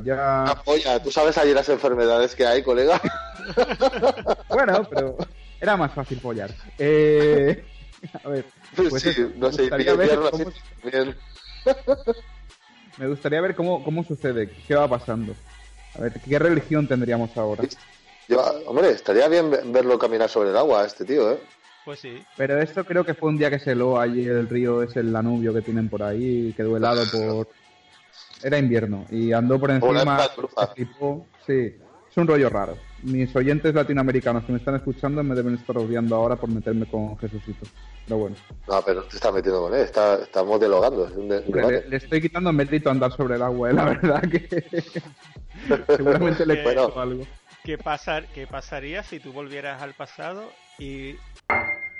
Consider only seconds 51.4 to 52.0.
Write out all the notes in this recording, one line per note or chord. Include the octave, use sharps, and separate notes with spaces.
C7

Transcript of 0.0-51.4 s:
Ya... Ah, Oye, tú sabes allí las enfermedades que hay, colega. Bueno, pero era más fácil follar. Eh, a ver, pues sí, eso, no me sé, ver cómo- me gustaría ver cómo, cómo sucede, qué va pasando. A ver, ¿qué religión tendríamos ahora? Yo, hombre, estaría bien ve- verlo caminar sobre el agua, este tío, ¿eh? Pues sí. Pero esto creo que fue un día que se heló allí el río, es el Danubio que tienen por ahí, quedó helado por... Era invierno y andó por encima, flipó. Sí, es un rollo raro. Mis oyentes latinoamericanos que me están escuchando me deben estar odiando ahora por meterme con Jesucito. Pero bueno. No, pero no te estás metiendo con él, está, estamos dialogando. Es un, de- un Hombre, debate. le, le estoy quitando mérito a andar sobre el agua, ¿eh? la verdad que seguramente le Bueno. cuento algo. ¿Qué, pasar, ¿Qué pasaría si tú volvieras al pasado y,